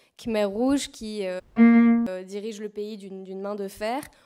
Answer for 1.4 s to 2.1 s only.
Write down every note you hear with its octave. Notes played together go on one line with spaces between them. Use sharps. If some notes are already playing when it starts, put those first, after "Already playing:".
A#3